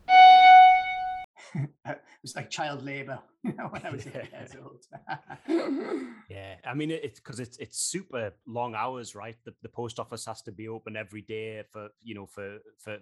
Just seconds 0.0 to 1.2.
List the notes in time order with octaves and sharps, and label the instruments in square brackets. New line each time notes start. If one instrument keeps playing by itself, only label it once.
[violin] F#5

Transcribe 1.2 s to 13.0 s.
it was like child labor when I was yeah. years old. yeah, I mean it's because it's it's super long hours, right? The, the post office has to be open every day for you know for for